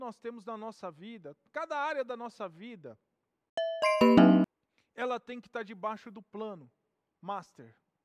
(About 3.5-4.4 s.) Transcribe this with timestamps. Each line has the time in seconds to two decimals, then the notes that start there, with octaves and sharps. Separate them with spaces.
3.57 E5
3.82 D#5 C6 C7 D7
4.01 A#3 G4 B4 B5 F7
4.17 F#3 C4 D4 D#4 D#5 E5